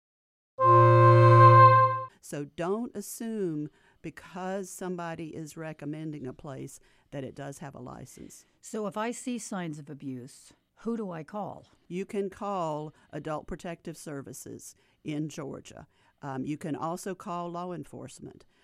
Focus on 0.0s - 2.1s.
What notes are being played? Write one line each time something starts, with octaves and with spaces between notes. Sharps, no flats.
A#2 C5